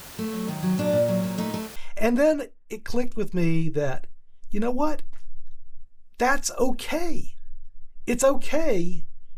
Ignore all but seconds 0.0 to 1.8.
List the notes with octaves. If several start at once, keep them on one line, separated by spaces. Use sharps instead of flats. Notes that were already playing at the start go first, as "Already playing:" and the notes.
A3
F#3
D#3
F#3
A#2 D4
A#2
F#3
A#2
A3 D#4
A3